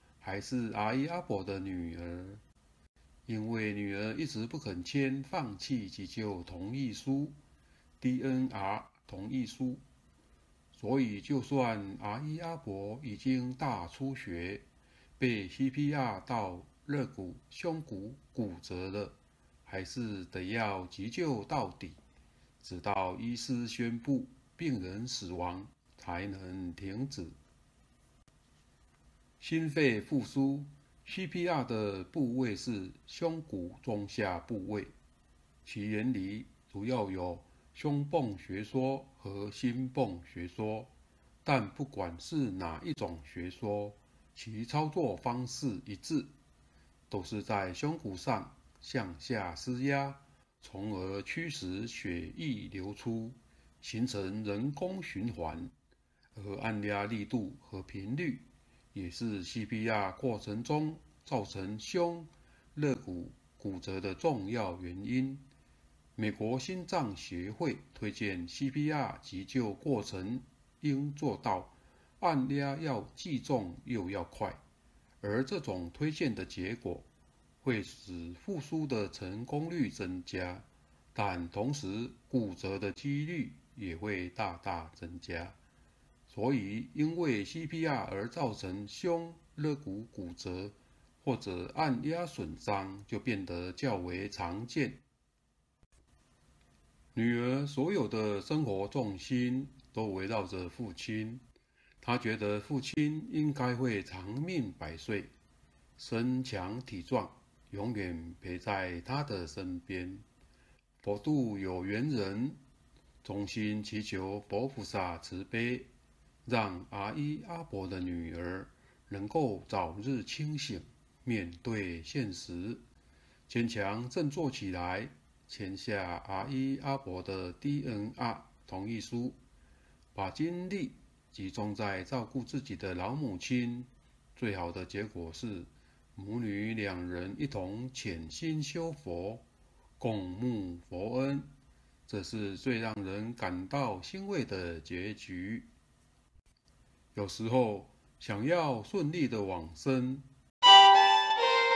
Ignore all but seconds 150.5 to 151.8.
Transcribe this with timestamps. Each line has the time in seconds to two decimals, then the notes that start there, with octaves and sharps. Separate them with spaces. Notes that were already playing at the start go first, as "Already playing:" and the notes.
150.63 G4 B5
150.95 A5
151.37 A#4 C5